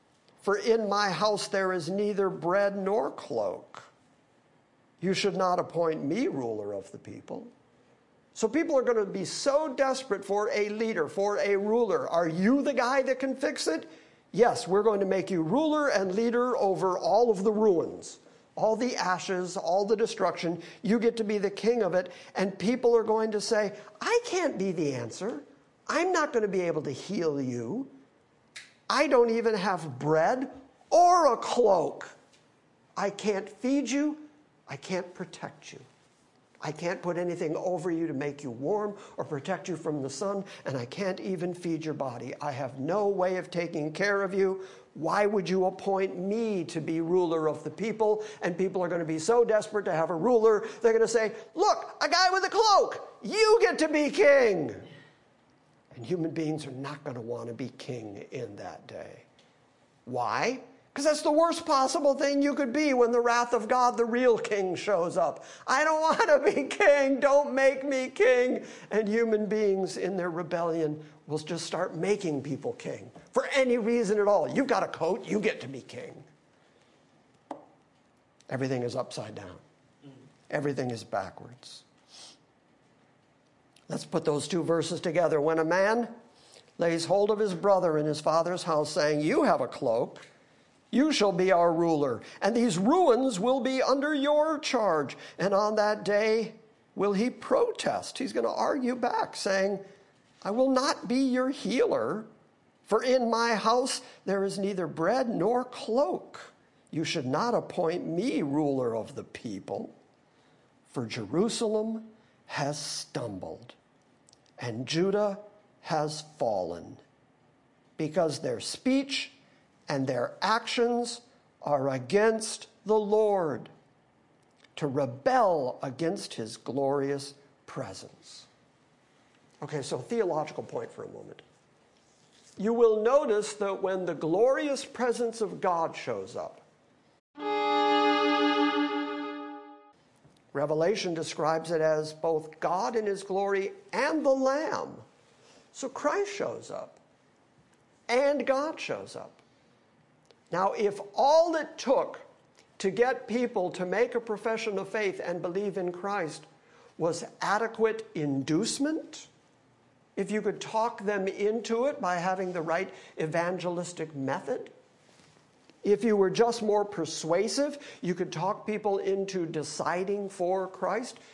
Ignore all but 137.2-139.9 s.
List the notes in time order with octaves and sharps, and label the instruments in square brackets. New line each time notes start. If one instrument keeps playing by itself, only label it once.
[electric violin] D4 G#4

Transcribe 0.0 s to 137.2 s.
for in my house there is neither bread nor cloak. You should not appoint me ruler of the people. So people are going to be so desperate for a leader, for a ruler. Are you the guy that can fix it? Yes, we're going to make you ruler and leader over all of the ruins, all the ashes, all the destruction. You get to be the king of it. And people are going to say, I can't be the answer. I'm not going to be able to heal you. I don't even have bread or a cloak. I can't feed you. I can't protect you. I can't put anything over you to make you warm or protect you from the sun, and I can't even feed your body. I have no way of taking care of you. Why would you appoint me to be ruler of the people? And people are going to be so desperate to have a ruler, they're going to say, Look, a guy with a cloak, you get to be king. And human beings are not going to want to be king in that day. Why? Because that's the worst possible thing you could be when the wrath of God, the real king, shows up. I don't want to be king. Don't make me king. And human beings in their rebellion will just start making people king for any reason at all. You've got a coat, you get to be king. Everything is upside down, mm. everything is backwards. Let's put those two verses together. When a man lays hold of his brother in his father's house, saying, You have a cloak, you shall be our ruler, and these ruins will be under your charge. And on that day will he protest. He's going to argue back, saying, I will not be your healer, for in my house there is neither bread nor cloak. You should not appoint me ruler of the people, for Jerusalem has stumbled and Judah has fallen because their speech and their actions are against the Lord to rebel against his glorious presence. Okay, so theological point for a moment. You will notice that when the glorious presence of God shows up,